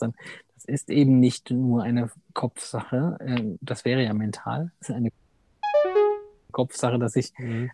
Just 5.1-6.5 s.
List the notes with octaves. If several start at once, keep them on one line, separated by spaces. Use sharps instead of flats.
G#5
D5
F#4
G#4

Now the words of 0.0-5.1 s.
Dann, das ist eben nicht nur eine Kopfsache, äh, das wäre ja mental, das ist eine